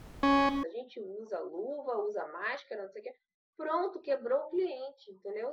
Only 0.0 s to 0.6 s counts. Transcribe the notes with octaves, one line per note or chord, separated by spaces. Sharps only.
C#4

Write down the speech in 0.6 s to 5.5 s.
A gente usa luva, usa máscara, não sei o quê. Pronto, quebrou o cliente, entendeu?